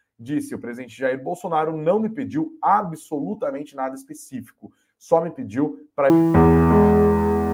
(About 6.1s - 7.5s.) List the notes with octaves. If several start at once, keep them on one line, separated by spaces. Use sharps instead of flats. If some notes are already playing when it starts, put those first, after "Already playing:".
Already playing: E3
E2
G#3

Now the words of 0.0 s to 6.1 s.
Disse o presidente Jair Bolsonaro não me pediu absolutamente nada específico, só me pediu para